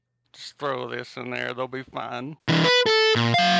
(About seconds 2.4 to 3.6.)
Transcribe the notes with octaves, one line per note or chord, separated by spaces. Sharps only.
E3 D4
B4
A4
A#2
F#3 F5